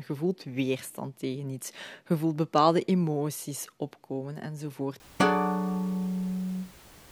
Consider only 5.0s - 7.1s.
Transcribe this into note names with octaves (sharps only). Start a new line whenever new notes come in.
F#3 D4 G#4 A4 D5 F#5